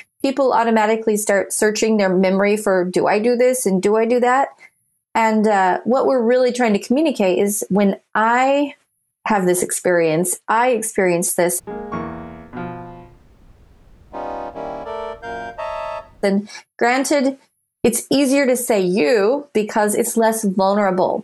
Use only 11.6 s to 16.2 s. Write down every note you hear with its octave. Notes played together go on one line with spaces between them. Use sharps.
G#3 A#3
E2 A#3 C#6
B2 F3
G3 B3 C#4 D#4 F4
D#3 G3 A#3 C#4 E4
A3 A4 A#4 D5
F#2 A#2 A#4 F5 G6
C#5 D#5 E5 A5 A#5